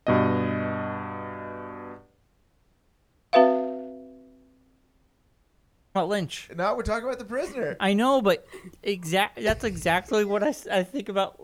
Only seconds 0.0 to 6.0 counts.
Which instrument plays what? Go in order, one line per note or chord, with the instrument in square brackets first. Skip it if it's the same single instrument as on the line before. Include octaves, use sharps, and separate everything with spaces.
[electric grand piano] G2 B2 D#5
[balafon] C4 F#4 B4 E5 F5